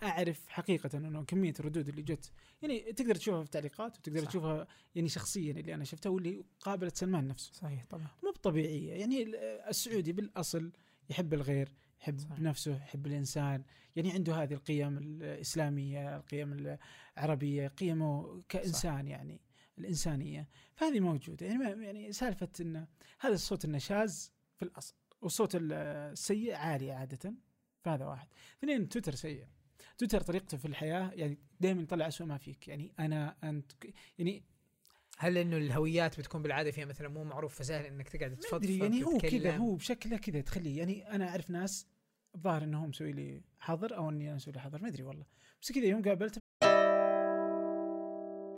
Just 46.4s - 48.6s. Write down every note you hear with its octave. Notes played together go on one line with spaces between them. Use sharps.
G3 E4 D#5